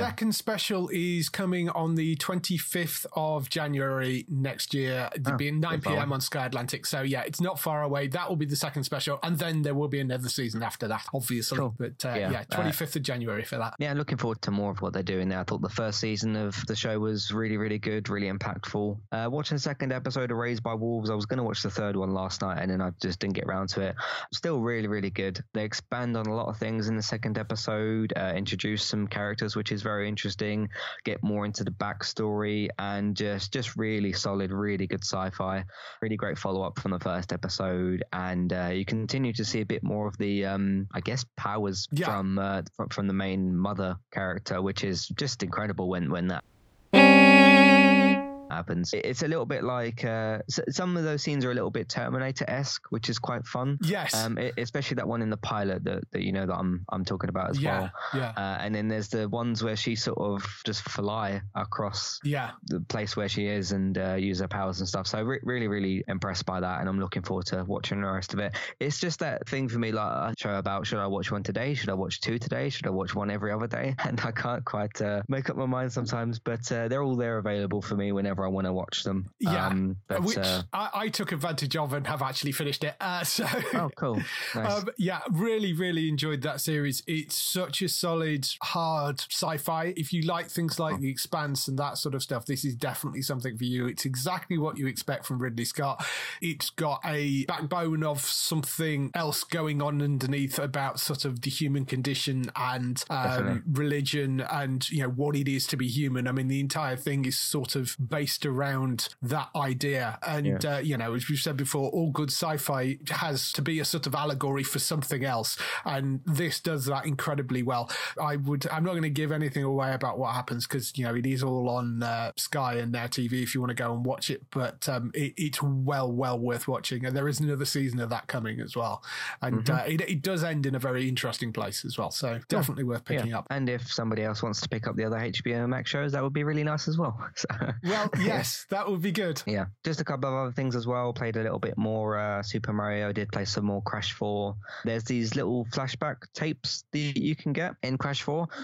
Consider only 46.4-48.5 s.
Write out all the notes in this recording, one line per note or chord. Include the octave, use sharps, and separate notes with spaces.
G3 C4 C#4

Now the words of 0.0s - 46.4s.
Second special is coming on the 25th of January next year. It'll Oh, be 9 p.m. on Sky Atlantic. So, yeah, it's not far away. That will be the second special. And then there will be another season after that, obviously. But uh, Yeah. yeah, 25th of January for that. yeah, looking forward to more of what they're doing there. I thought the first season of the show was really, really good, really impactful. Uh, watching the second episode of Raised by Wolves, I was going to watch the third one last night and then I just didn't get around to it. Still really, really good. They expand on a lot of things in the second episode, uh, introduce some characters, which is very interesting, get more into the backstory, and just, just really solid, really good sci fi. Really great follow up from the first episode. And uh, you continue to see a bit more of the, um, I guess, powers Yeah. from, uh, from from the main mother character, which is just incredible when when that